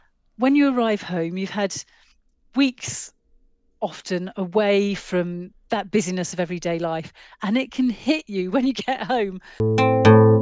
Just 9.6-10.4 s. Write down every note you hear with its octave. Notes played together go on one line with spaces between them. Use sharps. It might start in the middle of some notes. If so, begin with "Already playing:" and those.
Already playing: A2
C4
A2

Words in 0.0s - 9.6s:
when you arrive home, you've had weeks often away from that busyness of everyday life. And it can hit you when you get home.